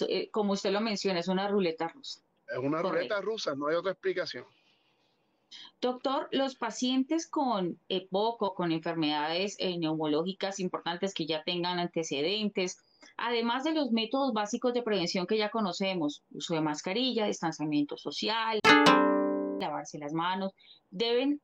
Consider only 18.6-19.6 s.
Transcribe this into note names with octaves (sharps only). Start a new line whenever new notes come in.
D4 G#4 A4
G3 C4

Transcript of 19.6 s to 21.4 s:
lavarse las manos, deben,